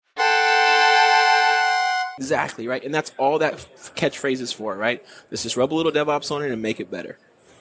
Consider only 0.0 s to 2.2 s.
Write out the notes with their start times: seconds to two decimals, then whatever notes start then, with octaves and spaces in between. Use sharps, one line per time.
0.18 A4 F#5 G5 C6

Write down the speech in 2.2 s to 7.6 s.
Exactly, right? And that's all that catchphrase is for, right? Let's just rub a little DevOps on it and make it better.